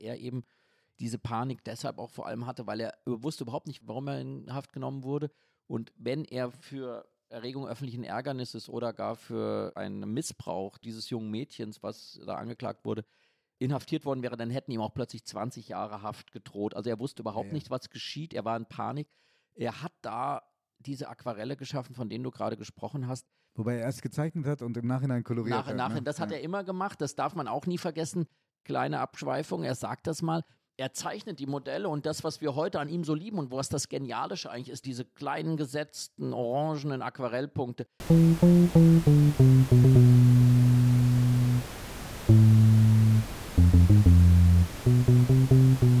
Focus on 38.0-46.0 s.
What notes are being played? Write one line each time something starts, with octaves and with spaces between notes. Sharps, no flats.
E3
F3
E3
D3
C3
B2
C3
B2
A2
F2
F2
G#2
F2
B2
B2
C3
C3
B2